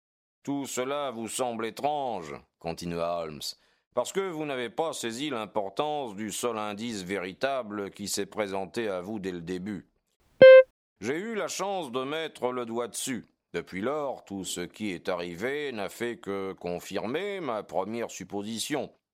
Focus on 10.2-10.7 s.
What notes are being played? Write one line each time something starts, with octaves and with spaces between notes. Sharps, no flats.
C5